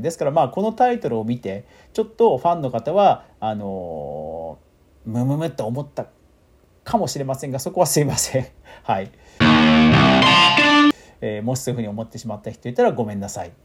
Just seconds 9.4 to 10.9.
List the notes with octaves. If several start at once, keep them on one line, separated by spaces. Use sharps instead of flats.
D#2
C2
A5 C6
D4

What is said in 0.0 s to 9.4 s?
ですからまあこのタイトルを見てちょっとファンの方はあのムムムって思ったかもしれませんがそこはすいません。はい、